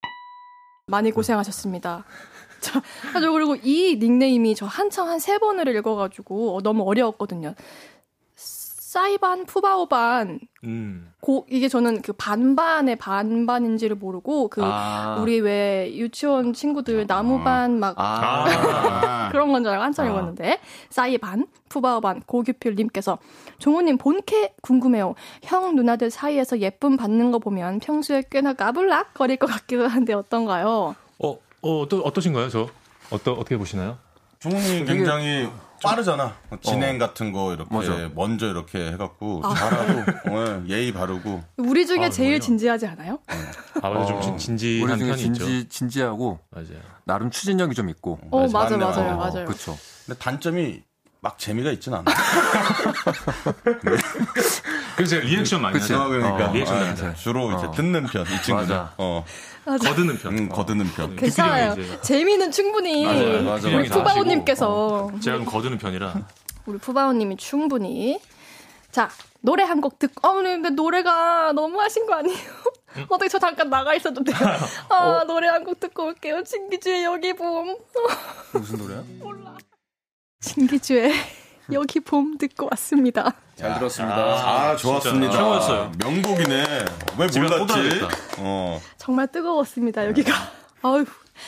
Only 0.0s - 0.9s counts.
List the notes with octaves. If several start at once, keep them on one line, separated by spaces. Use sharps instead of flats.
B5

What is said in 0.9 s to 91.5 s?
많이 고생하셨습니다. 자, 아, 저 그리고 이 닉네임이 저 한창 한세 번을 읽어가지고 어, 너무 어려웠거든요. 사이반, 푸바오반, 음. 고, 이게 저는 그 반반의 반반인지를 모르고, 그, 아. 우리 왜 유치원 친구들 나무반 막 아. 그런 건 줄 알고 한참 아. 읽었는데, 싸이반, 푸바오반, 고규필님께서, 종호님 본캐 궁금해요. 형 누나들 사이에서 예쁨 받는 거 보면 평소에 꽤나 까불락 거릴 것 같기도 한데 어떤가요? 어, 어, 또 어떠신가요, 저? 어떠, 어떻게 보시나요? 종훈이 굉장히 빠르잖아. 진행 같은 거 이렇게 맞아. 먼저 이렇게 해갖고 잘하고 어, 예의 바르고 우리 중에 아, 제일 정말요? 진지하지 않아요? 아, 맞아, 좀 어, 진- 우리 진지한 중에 편이 있죠. 진지, 진지하고 맞아요. 나름 추진력이 좀 있고. 어, 맞아, 맞네, 맞아요. 맞아요. 그렇죠. 근데 단점이 막 재미가 있진 않아. 그래서 제가 리액션 많이. 하죠. 어, 그러니까 어, 리액션 어, 많이 하죠. 주로 이제 어. 듣는 편 이 친구는 맞아. 어, 거드는 편. 음, 거드는 편. 괜찮아요. 규필형이 이제- 재미는 충분히 맞아요, 맞아요. 우리 푸바오님께서 제가 좀 거드는 편이라. 우리 푸바오님이 충분히 자 노래 한 곡 듣고 어 근데 노래가 너무 하신 거 아니에요? 어떻게 저 잠깐 나가 있어도 돼요? 아 노래 한 곡 듣고 올게요. 진기주의 여기 봄. 무슨 노래야? 진기주의 여기 봄 듣고 왔습니다. 잘 들었습니다. 아, 좋았습니다. 진짜 최고였어요. 명곡이네. 왜 몰랐지? 어. 정말 뜨거웠습니다 여기가. 아유